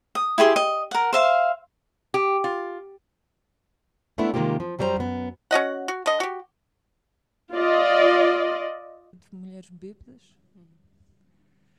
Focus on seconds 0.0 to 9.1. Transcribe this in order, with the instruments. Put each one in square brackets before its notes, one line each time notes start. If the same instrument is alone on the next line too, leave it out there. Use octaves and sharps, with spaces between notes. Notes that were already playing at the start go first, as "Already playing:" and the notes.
[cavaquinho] D#6
E4 G4 G#4 C6
D#5
A#4 F#5
C5 E5 F5
[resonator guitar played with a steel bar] G4
F4
[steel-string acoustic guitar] G#3 A3 B3 D4 E4
C3 D#3 G#3 A#3 F4 G4
F3
F#2 F#3 G3 F#4 C5 A#5
F#2 B3
[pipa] C#4 F#4 D#5 F#5
F#4
D3 D#5
F#4 G4
[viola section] F4 D5 D#5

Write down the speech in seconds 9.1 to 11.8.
de mulheres bêbadas,